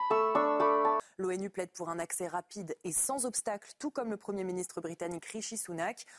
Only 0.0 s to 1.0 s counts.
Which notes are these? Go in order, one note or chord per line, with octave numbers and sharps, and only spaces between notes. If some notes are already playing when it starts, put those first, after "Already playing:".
Already playing: A5 B5
A3 C#6 E6
D4 C#6 E6
A3 B5 D6
A5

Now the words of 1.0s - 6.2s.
L'ONU plaide pour un accès rapide et sans obstacle, tout comme le Premier ministre britannique Rishi Sunak.